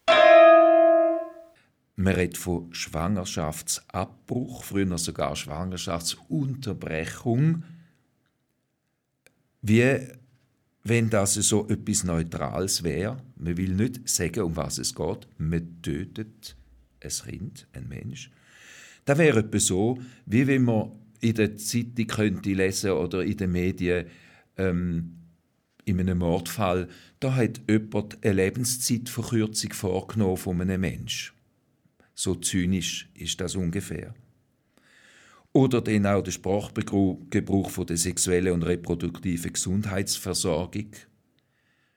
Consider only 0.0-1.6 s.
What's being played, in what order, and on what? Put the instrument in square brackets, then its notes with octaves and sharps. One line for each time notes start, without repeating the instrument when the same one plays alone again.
[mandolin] E4 F4 D#5